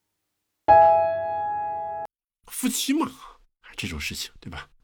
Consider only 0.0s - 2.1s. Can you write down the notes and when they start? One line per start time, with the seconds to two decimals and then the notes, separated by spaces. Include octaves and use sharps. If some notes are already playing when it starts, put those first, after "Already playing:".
0.68 E5 G#5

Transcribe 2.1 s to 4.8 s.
夫妻嘛，这种事情对吧？